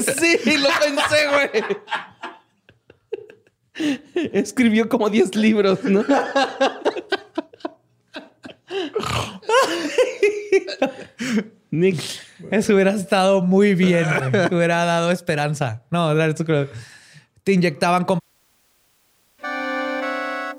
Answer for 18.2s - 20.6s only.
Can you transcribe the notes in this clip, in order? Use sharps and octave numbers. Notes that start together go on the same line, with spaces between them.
C4 D4 C5 D5 F#5 G5
C#5 E5 F#5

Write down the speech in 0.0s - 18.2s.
sí, lo pensé, güey. Escribió como 10 libros, ¿no? Nick. Eso hubiera estado muy bien. güey. hubiera dado esperanza. No, te inyectaban con